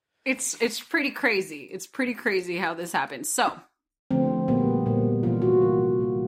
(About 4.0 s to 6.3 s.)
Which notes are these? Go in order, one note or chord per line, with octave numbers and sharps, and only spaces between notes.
D3 F3 A3 C4
A#2 G3 A#3 B3
A#2 G3 A#3
C3 E3 G3 A#3 F4
F#4
C3 E3 G3 A#3
A#2 G3 A#3